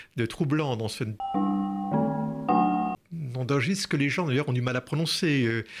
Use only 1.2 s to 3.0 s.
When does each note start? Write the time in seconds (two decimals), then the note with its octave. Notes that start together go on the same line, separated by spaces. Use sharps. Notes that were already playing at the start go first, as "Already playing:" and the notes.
Already playing: G5
1.34 G3 D4
1.92 D#3 A3 C4
2.49 F#3 A3 D4 F#5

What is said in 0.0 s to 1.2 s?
troublant dans ce